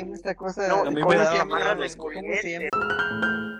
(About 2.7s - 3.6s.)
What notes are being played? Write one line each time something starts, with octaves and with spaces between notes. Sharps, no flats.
G#3 E6
F6
F#6
F6 G6
A2
F6 G6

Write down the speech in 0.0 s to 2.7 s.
llama esta cosa? No, A mí ¿Cómo me se miedo ¿Cómo los se cohetes, llama?